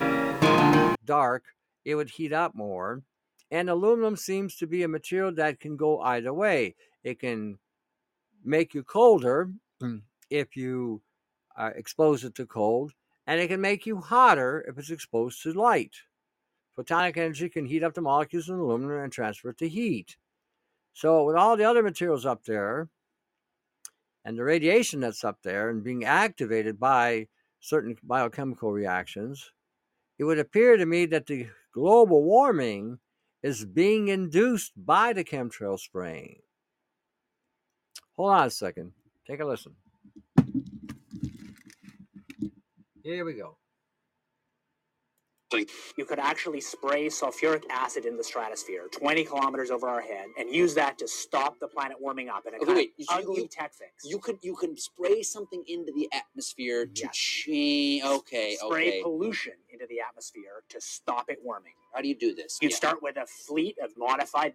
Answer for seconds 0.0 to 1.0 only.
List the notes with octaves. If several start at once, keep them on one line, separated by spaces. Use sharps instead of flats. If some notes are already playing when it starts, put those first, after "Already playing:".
Already playing: C#3 E3 G3 A#3 C#4
A#2 D#3 F3 G#3
D3
D#3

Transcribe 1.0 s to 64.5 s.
dark, it would heat up more. And aluminum seems to be a material that can go either way. It can make you colder if you uh, expose it to cold, and it can make you hotter if it's exposed to light. Photonic energy can heat up the molecules in aluminum and transfer it to heat. So, with all the other materials up there, and the radiation that's up there and being activated by certain biochemical reactions, it would appear to me that the global warming is being induced by the chemtrail spraying. Hold on a second. Take a listen. Here we go. You could actually spray sulfuric acid in the stratosphere, 20 kilometers over our head, and use that to stop the planet warming up in a Okay, kind wait, of ugly you- tech fix. You could you can spray something into the atmosphere to Yes. change. Okay, spray okay. pollution into the atmosphere to stop it warming. How do you do this? You'd Yeah. start with a fleet of modified